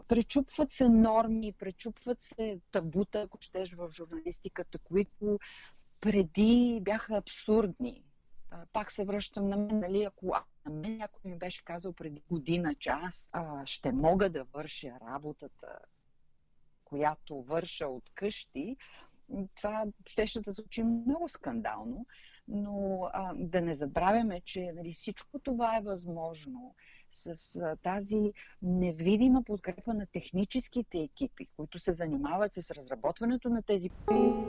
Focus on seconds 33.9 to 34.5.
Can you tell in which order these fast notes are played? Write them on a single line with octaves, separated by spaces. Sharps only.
G#4 A3 G4 B3